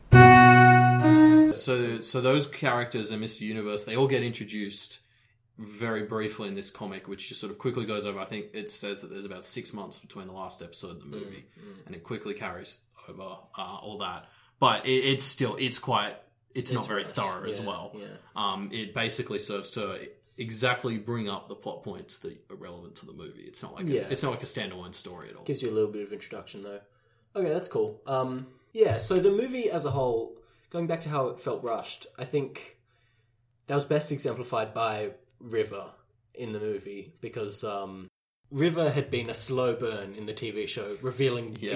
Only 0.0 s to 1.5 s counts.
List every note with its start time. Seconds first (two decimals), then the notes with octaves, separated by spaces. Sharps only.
0.13 B2 B3 F#4
1.01 D#4